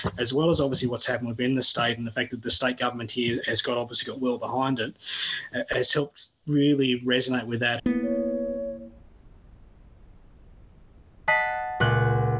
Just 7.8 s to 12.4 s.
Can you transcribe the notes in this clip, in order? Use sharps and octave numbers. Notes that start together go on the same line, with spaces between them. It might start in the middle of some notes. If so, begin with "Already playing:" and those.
A#3 B3 E4
C#5
D#5 F#5 A5 B6 C7
C#2 A#2 F#5 F#6 G6